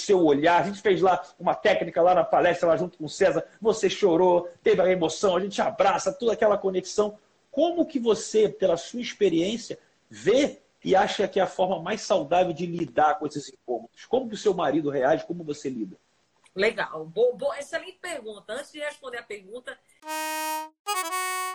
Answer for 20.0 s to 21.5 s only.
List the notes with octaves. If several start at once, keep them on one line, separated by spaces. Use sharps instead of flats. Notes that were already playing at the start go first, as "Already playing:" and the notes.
D#4
G#4
F#4
E4
F#4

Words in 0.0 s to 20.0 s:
seu olhar. A gente fez lá uma técnica lá na palestra, lá junto com o César, você chorou, teve a emoção, a gente abraça, toda aquela conexão. Como que você, pela sua experiência, vê e acha que é a forma mais saudável de lidar com esses incômodos? Como que o seu marido reage? Como você lida? Legal. Bo, bo, excelente pergunta. Antes de responder a pergunta,